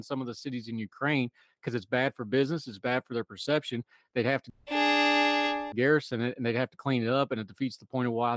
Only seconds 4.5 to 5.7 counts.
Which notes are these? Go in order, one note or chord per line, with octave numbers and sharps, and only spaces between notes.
D4 G#4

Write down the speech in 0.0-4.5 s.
some of the cities in Ukraine because it's bad for business, it's bad for their perception. They'd have to